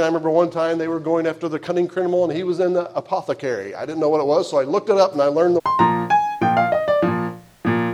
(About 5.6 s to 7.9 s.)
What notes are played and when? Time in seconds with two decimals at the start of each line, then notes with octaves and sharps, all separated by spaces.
5.66 C6
5.79 A#2 F3 A#5
6.10 G#5
6.41 A#2 F3 G5
6.57 F5
6.72 D#5
6.88 D5
7.02 A#2 F3
7.65 A#2 F3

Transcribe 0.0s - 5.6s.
And I remember one time they were going after the cunning criminal, and he was in the apothecary. I didn't know what it was, so I looked it up and I learned the